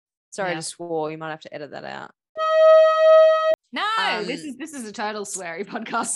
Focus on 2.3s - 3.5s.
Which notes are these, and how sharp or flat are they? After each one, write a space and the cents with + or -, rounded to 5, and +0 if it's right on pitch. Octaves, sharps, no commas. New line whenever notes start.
D#5 +35